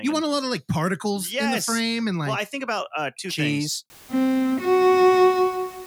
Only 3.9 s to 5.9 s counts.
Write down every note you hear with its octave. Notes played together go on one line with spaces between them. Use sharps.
C4
F#4